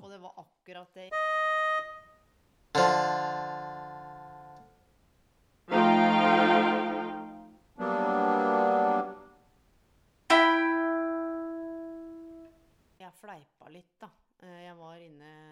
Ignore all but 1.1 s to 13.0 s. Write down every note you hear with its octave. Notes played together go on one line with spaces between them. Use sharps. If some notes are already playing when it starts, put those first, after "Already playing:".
D#5
D3 F3
F3 A3 D#4 F4 F5 G5
F#3 G3 A#3 B3 D4
E4 G5 B5